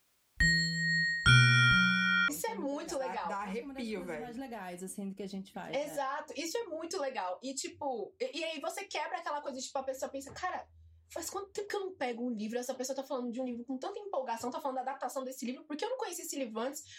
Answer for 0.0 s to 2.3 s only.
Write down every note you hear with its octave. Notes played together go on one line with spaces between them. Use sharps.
E3 A#6
B2 A#3 F6 F#6 D7
F#3